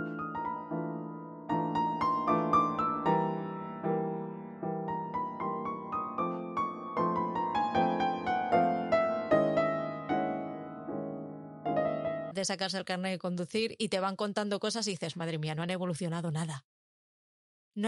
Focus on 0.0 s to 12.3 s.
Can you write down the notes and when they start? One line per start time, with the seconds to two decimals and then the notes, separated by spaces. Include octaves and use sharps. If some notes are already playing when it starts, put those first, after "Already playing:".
Already playing: E3 A3 D4 F4 F6
0.19 D#6
0.35 A#5
0.45 B5
0.71 E3 A3 D4 F4
1.49 E3 A3 D4 F4 A#5
1.75 A#5
2.01 C6
2.27 E3 A3 D4 F4 D6
2.53 D6
2.79 E6
3.05 E3 G3 A#3 A#5
3.83 E3 G3 A#3
4.62 E3 G3 A#3
4.88 A#5
5.14 B5
5.40 E3 G3 A#3 C6
5.65 C#6
5.92 D#6
6.18 F3 A3 C4 D6
6.57 C#6
6.96 F3 A3 C4 C6
7.16 B5
7.35 A#5
7.55 G#5
7.75 F3 A3 C4 G5
8.00 G5
8.27 F#5
8.52 F3 A3 C4 F5
8.92 E5
9.31 D#3 G#3 C#4 E4 D#5
9.57 E5
10.09 D#3 G#3 C#4 E4 F#5
10.87 D#3 G#3 C#4 E4
11.66 D#3 G#3 C#4 E4 F5
11.76 D#5
11.85 E5
12.05 E5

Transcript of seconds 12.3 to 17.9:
de sacarse el carnet de conducir y te van contando cosas y dices, madre mía, no han evolucionado nada. No